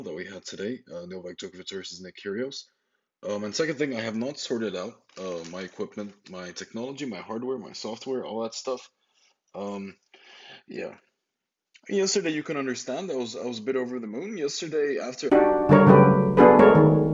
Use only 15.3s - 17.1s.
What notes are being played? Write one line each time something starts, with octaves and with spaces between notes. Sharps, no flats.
D4 D#4 F#4 G4
D3 G3 A#4 C#5
C#3 F#3 A3 G4 B4
B3 D4 F#4 G#4 A4 B4
G#3 A3 A#4 C#5
D#3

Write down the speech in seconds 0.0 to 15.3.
that we had today, uh, Novak Djokovic versus Nick Kyrgios. Um, and second thing, I have not sorted out uh, my equipment, my technology, my hardware, my software, all that stuff. Um, yeah. Yesterday, you can understand I was I was a bit over the moon. Yesterday, after